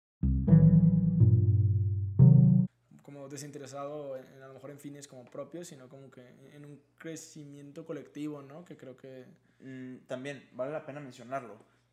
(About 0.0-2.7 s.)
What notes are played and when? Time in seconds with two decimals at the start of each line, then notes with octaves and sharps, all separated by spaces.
0.23 C2
0.47 A1 D#3 E3 F#3
1.20 G2 A#2
2.19 C3 D#3 F#3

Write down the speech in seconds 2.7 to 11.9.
como desinteresado, en, a lo mejor en fines como propios, sino como que en un crecimiento colectivo, ¿no? Que creo que... Mm, también vale la pena mencionarlo.